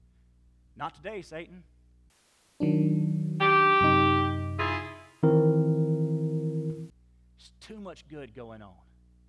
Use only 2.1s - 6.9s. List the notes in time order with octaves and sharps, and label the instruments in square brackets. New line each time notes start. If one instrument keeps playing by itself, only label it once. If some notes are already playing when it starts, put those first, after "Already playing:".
[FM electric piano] D#3 F#3 D4
[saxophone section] G4
[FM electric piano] F#2 C3 D#4
[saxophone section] E4 F4 G#4
[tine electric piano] D#3 E3 C4 E4 A#4